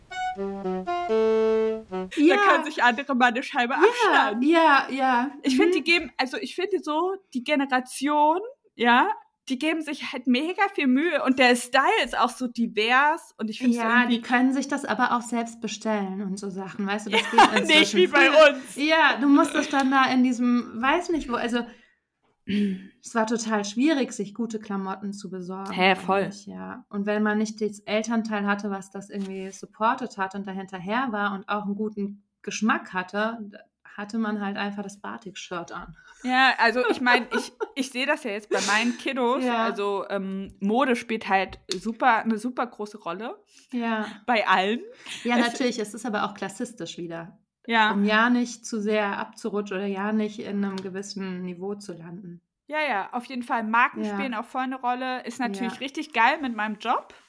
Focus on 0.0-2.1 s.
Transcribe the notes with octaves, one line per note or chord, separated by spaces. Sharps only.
F#5
G3
F#3
F4
A3
F#3